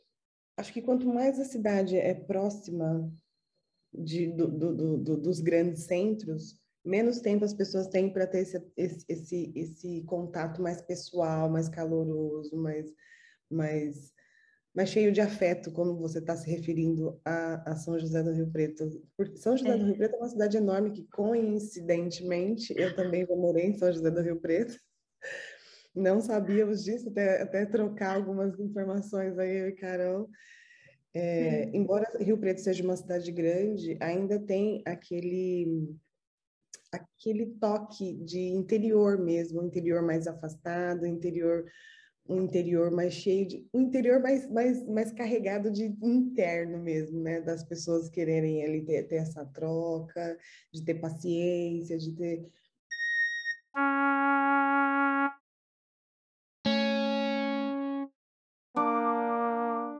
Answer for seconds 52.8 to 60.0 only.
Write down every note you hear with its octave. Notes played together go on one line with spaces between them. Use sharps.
A#6
C#4
A3 C#4
A#3 D4 D6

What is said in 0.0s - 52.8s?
Acho que quanto mais a cidade é próxima de, do, do, do, dos grandes centros, menos tempo as pessoas têm para ter esse, esse, esse, esse contato mais pessoal, mais caloroso, mais, mais mas cheio de afeto, como você está se referindo a, a, São José do Rio Preto. Porque São José é. do Rio Preto é uma cidade enorme que, coincidentemente, eu também já morei em São José do Rio Preto. Não sabíamos disso, até, até trocar algumas informações aí, eu e Carol. É, embora Rio Preto seja uma cidade grande, ainda tem aquele aquele toque de interior mesmo, interior mais afastado, interior um interior mais cheio de um interior mais, mais, mais carregado de interno mesmo, né? Das pessoas quererem ali ter, ter essa troca, de ter paciência, de ter